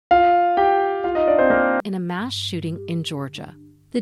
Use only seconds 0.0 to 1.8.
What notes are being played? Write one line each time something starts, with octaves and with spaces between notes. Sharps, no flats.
F4 F5
G4 G5
F4 F5
D#4 D#5
D4 D5
C4 C5
A#3 A#4